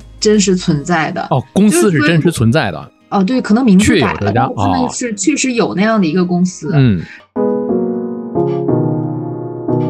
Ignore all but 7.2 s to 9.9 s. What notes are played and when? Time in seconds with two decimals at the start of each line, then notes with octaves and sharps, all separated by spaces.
7.36 G#3 B3
7.69 F#3 A#3
8.35 C#3 F3
8.68 B2 D#3
9.68 B2 D#3